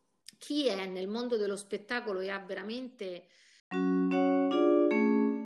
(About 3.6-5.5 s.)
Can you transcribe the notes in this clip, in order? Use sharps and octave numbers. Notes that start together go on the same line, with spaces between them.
F#3 C#4 F#4
C#4 F#4 C#5 F#5
D4 F4 G#4 D5
A3 C#4 G#4